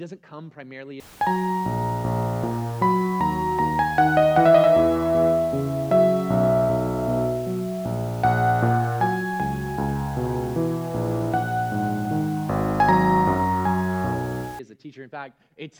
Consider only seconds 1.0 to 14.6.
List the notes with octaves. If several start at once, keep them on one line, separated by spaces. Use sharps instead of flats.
G#5
F#3 A#5
A#1
A#1
A#2
F#3 B5
D#2 A#5
D#2 A#5
G#5
D#3 F#5
D#5
E3 F#5
E5
D#5
E5
E2
E2
C#3
F#3 E5
B1
B1
B2
F#3
A#1
A#1 F#5
A#2
F#3 G#5
C#2 G#5
C#2
B2
E3
A#1
A#1 F#5
G#2
D#3
G#1
G#5
F#3 A#5
F#2
F#3 G#5
B1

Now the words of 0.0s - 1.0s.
doesn't come primarily